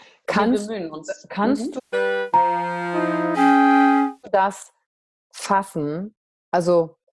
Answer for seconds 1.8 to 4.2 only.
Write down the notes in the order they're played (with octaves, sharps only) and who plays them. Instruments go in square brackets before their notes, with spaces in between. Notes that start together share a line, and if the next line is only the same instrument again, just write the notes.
[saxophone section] G3 B4
[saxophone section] F3 [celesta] A#5
[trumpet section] D#4 E4
[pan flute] C#4 [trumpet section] G#4 G5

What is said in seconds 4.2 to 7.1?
du das fassen? Also